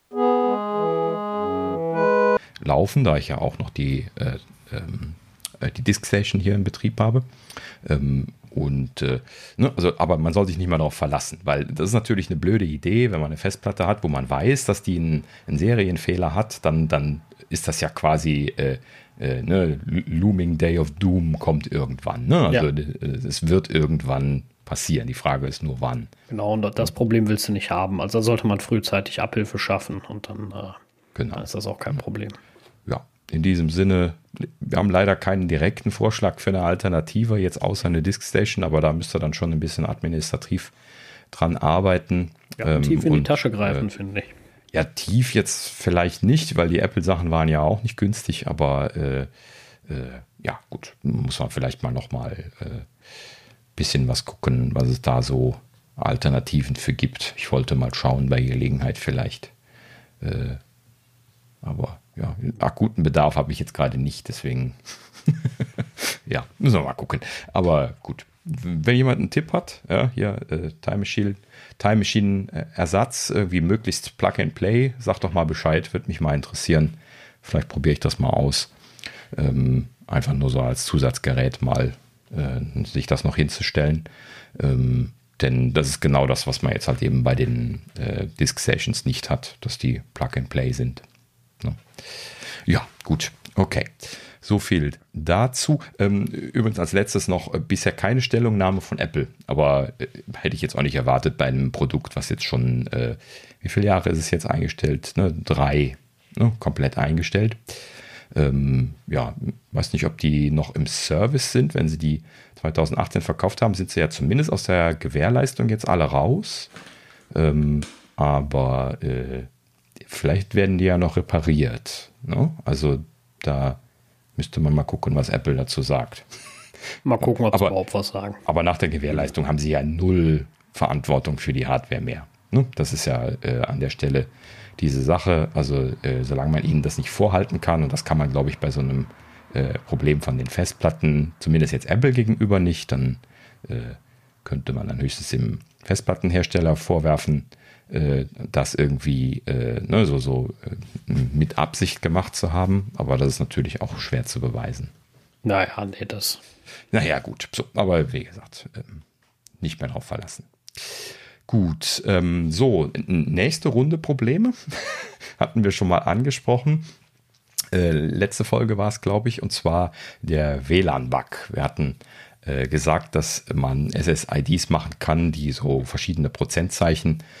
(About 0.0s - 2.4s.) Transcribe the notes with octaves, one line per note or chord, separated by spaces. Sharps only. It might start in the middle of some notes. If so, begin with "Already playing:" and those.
B3 G#4
G#3
E3
G#3
F#2
E3
G#3 B4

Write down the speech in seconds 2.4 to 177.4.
laufen, da ich ja auch noch die, äh, ähm, äh, die Diskstation hier in Betrieb habe. Ähm, und äh, ne, also, aber man soll sich nicht mal darauf verlassen, weil das ist natürlich eine blöde Idee, wenn man eine Festplatte hat, wo man weiß, dass die einen, einen Serienfehler hat, dann, dann ist das ja quasi äh, äh, ne, Looming Day of Doom kommt irgendwann. Ne? Also ja. es wird irgendwann passieren. Die Frage ist nur, wann. Genau, und das Problem willst du nicht haben. Also sollte man frühzeitig Abhilfe schaffen und dann, äh, genau. dann ist das auch kein Problem. Ja, in diesem Sinne, wir haben leider keinen direkten Vorschlag für eine Alternative, jetzt außer eine Diskstation, aber da müsst ihr dann schon ein bisschen administrativ dran arbeiten. Ja, ähm, tief in und, die Tasche greifen, äh, finde ich. Ja, tief jetzt vielleicht nicht, weil die Apple-Sachen waren ja auch nicht günstig, aber äh, äh, ja, gut, muss man vielleicht mal nochmal äh, bisschen was gucken, was es da so Alternativen für gibt. Ich wollte mal schauen bei Gelegenheit vielleicht. Äh, aber ja, akuten Bedarf habe ich jetzt gerade nicht, deswegen ja, müssen wir mal gucken. Aber gut, wenn jemand einen Tipp hat, ja, hier äh, Time Machine, Time Machine äh, Ersatz, irgendwie möglichst Plug and Play, sag doch mal Bescheid, würde mich mal interessieren. Vielleicht probiere ich das mal aus. Ähm, einfach nur so als Zusatzgerät mal äh, sich das noch hinzustellen. Ähm, denn das ist genau das, was man jetzt halt eben bei den äh, Disk Sessions nicht hat, dass die Plug and Play sind. Ne? Ja, gut, okay. So viel dazu. Ähm, übrigens als letztes noch äh, bisher keine Stellungnahme von Apple, aber äh, hätte ich jetzt auch nicht erwartet bei einem Produkt, was jetzt schon, äh, wie viele Jahre ist es jetzt eingestellt? Ne? Drei, ne? komplett eingestellt. Ähm, ja, weiß nicht, ob die noch im Service sind. Wenn sie die 2018 verkauft haben, sind sie ja zumindest aus der Gewährleistung jetzt alle raus. Ähm, aber äh, vielleicht werden die ja noch repariert. Ne? Also da müsste man mal gucken, was Apple dazu sagt. Mal gucken, ob sie überhaupt was sagen. Aber nach der Gewährleistung haben sie ja null Verantwortung für die Hardware mehr. Ne? Das ist ja äh, an der Stelle diese Sache. Also äh, solange man ihnen das nicht vorhalten kann, und das kann man, glaube ich, bei so einem äh, Problem von den Festplatten, zumindest jetzt Apple gegenüber nicht, dann äh, könnte man dann höchstens dem Festplattenhersteller vorwerfen, äh, das irgendwie äh, ne, so, so mit Absicht gemacht zu haben. Aber das ist natürlich auch schwer zu beweisen. Naja, nee, das. Naja, gut. So, aber wie gesagt, ähm, nicht mehr drauf verlassen. Gut, ähm, so, nächste Runde Probleme hatten wir schon mal angesprochen. Äh, letzte Folge war es, glaube ich, und zwar der WLAN-Bug. Wir hatten äh, gesagt, dass man SSIDs machen kann, die so verschiedene Prozentzeichen